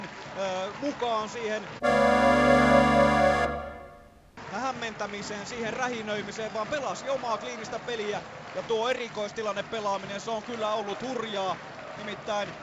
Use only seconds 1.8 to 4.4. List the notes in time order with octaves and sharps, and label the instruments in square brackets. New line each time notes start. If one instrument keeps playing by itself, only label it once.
[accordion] D2 B3 C#5 D5 F5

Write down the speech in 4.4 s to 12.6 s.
hämmentämiseen, siihen rähinöimiseen, vaan pelasi omaa kliinistä peliä ja tuo erikoistilanne pelaaminen, se on kyllä ollut hurjaa Nimittäin